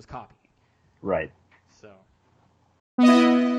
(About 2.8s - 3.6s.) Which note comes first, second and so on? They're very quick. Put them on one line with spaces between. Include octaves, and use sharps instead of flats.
B3 D#5 E4